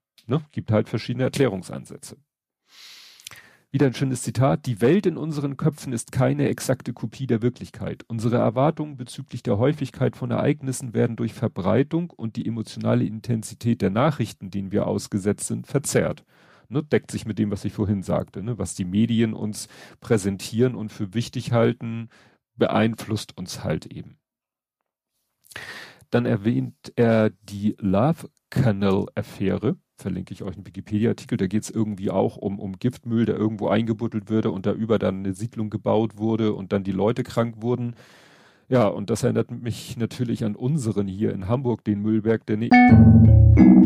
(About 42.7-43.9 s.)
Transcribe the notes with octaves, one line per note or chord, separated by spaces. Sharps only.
B3 F#5 A6 C#7
F2 A2 D#3 A3 A#3
D#2 A2
F#3 G3 B3 D#4 E4